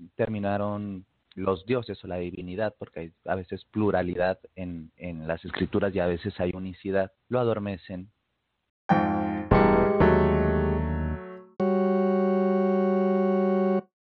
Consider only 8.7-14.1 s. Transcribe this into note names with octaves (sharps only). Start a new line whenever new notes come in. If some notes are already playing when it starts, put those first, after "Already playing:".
F2 G#2 G5
E1 A1 G2 B2 E3 G#3 G4 C#7
D#2 D3 F#3 A3
G3 F#4 C#5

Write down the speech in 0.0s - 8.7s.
terminaron los dioses o la divinidad, porque hay a veces pluralidad en, en las escrituras y a veces hay unicidad, lo adormecen